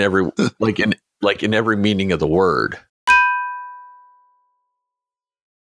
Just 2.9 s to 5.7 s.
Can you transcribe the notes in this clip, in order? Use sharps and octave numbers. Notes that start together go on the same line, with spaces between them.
B5 G6 D#7